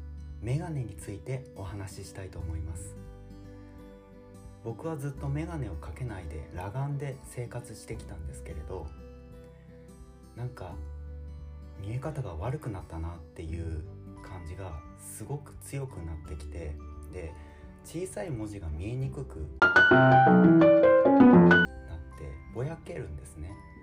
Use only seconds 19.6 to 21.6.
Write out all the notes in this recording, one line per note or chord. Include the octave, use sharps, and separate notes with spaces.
F6
F#6
C3
G5
B1
E3
D5
C5
C#4
B3
F2
F#6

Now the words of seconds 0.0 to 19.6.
メガネについてお話ししたいと思います。僕はずっとメガネをかけないで裸眼で生活してきたんですけれどなんか見え方が悪くなったなっていう感じがすごく強くなってきてで小さい文字が見えにくく